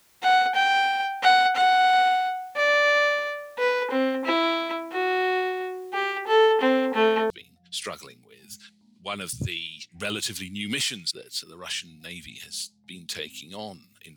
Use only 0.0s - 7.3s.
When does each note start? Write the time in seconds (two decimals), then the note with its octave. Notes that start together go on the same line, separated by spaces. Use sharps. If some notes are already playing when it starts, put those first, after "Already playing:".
0.23 F#5
0.55 G5
1.23 F#5
1.56 F#5
2.57 D5
3.59 B4
3.91 C4
4.25 E4
4.92 F#4
5.93 G4
6.28 A4
6.61 C4
6.95 A3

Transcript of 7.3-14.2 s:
been struggling with. One of the relatively new missions that the Russian Navy has been taking on in